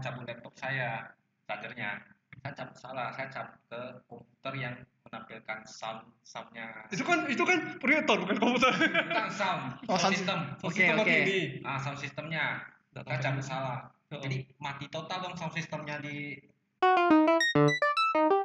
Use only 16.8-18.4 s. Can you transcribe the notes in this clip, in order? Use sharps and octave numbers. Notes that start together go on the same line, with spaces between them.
F#4
F4
D#4
E4
A#6
D3
B6
D5
E6
D#4
G4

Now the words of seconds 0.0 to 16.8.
cabut laptop saya, chargernya. Saya cabut salah, saya cabut ke komputer yang menampilkan sound soundnya. itu kan itu kan proyektor bukan komputer Bukan sound, Oh, sound system. Oke, Sistem oke. ini. Ah, sound systemnya. Saya cabut salah. Oh. Jadi mati total dong sound systemnya di